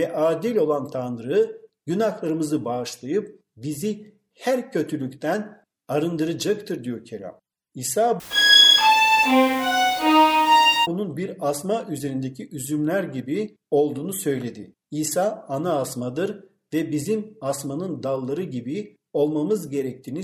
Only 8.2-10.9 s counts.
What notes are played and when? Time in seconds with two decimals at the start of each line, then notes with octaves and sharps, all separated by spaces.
8.33 G#6
8.83 A5
9.27 C4
9.61 F#5
10.04 D#4
10.46 A#5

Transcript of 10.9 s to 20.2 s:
bunun bir asma üzerindeki üzümler gibi olduğunu söyledi. İsa ana asmadır ve bizim asmanın dalları gibi olmamız gerektiğini